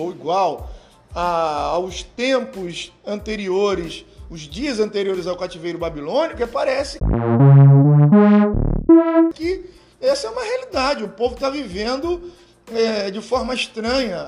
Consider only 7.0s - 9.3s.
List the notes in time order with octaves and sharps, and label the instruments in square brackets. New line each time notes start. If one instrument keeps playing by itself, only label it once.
[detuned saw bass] G#1
A#2
C#3
D3
G#3
D1
E4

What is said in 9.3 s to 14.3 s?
que essa é uma realidade. O povo está vivendo é, de forma estranha,